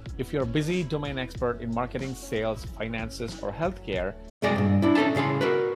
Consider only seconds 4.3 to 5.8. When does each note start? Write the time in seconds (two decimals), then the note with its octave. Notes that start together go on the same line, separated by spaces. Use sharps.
4.42 C2 F#2 G#3 G#4 D5 D#5
4.56 G2 A#2
4.82 D4 E4
4.95 C#4 D#4 A4 E5 A5
5.15 A2 C#3 G#4 F5 C6
5.41 F#4 A#4 B4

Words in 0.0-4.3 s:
If you're a busy domain expert in marketing, sales, finances, or healthcare